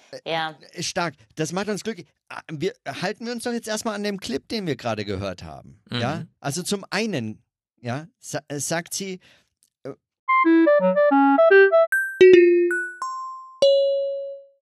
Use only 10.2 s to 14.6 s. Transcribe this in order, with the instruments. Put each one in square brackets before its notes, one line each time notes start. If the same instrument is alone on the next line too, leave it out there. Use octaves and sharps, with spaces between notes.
[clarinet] C6
E4
D5
F#3
D5
C#4
E5
G4
E5
[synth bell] G6
F#4
F4
F#6
C6
C#5